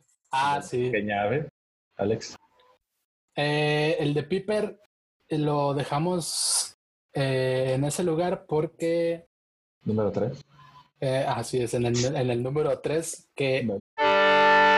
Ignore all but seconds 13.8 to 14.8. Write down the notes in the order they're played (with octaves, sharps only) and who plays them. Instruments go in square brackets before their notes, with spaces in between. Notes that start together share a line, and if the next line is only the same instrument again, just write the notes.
[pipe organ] G3 D4 A4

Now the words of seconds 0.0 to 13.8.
Ah, sí. Pequeña ave. Alex. Eh, el de Piper lo dejamos eh, en ese lugar porque. Número 3. Eh, así es, en el, en el número 3, que Vale.